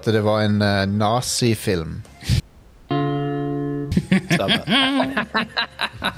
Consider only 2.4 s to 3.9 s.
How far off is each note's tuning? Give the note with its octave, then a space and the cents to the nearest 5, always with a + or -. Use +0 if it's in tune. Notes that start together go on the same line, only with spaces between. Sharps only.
D3 -40 F4 +10